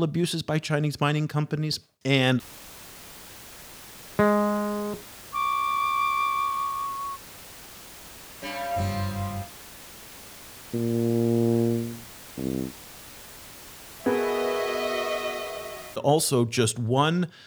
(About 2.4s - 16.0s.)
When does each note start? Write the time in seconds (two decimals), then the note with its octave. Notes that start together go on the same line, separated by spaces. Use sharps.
4.19 G#3
5.33 C#6 D6
8.42 G2 G3 C#4
8.76 F#1 G2 F3 G3 C4
10.74 A#2
12.38 C2
14.06 B3 F#4 G#4 A#4 D#5 E5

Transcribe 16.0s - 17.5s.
also just one